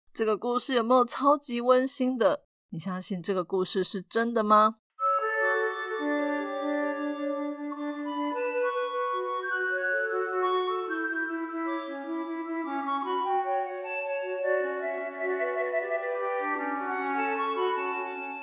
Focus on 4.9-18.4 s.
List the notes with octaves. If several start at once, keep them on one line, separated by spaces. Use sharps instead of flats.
C#5 E6
A4
F#4 D6
A4
F#4
D4
C#5
G4
D4
C#5
D4
D4
D4
D4
C#6
D4 D6
D4
B5
D4
B4 A5
B4
C#6
B4
B4
F#4
F#4
G6
F#4 F#6
C#5
F#6
A4
F#4 E6
F#4
C#6
F#4
A4 E6
E4 G6
E4 G6
E4 E6
E4 E6
C#5 D6
C#4
E4
E4
E4 E6
C#4 D6
D6
C#4 C#6
C#6
F#4 B5
F#4 G5
C#5 G5
C#5 F#5
C#5 A5
C#5 A5
F#4
F#4 D5
C#4 D5
D5
C#4 E5
C#4
D5
F#4 E5
D5
B4 E5
D5
E5
B4 D5
E5
G4 D5
E5
B4 D5
G4
D4
C#4 D5
F#4
F#5
C#4
A4 A5
A4 C#6
F#4 B5
C#4 A5
C#4
C#4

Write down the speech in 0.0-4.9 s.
这个故事有没有超级温馨的？你相信这个故事是真的吗？